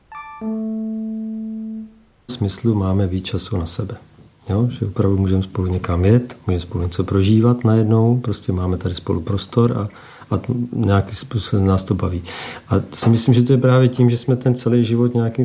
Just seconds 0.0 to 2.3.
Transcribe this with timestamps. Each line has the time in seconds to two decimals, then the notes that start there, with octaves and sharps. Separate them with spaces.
0.12 A5 D6
0.41 A3